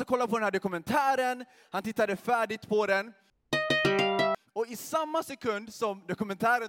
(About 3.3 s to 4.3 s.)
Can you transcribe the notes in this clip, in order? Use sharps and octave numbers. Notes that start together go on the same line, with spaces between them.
D#5
D#5
G3
F5
E5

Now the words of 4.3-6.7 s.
och i samma sekund som dokumentären